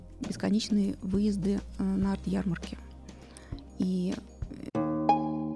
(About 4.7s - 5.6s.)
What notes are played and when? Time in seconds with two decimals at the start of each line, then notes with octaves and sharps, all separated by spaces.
4.75 D#2
5.09 G#5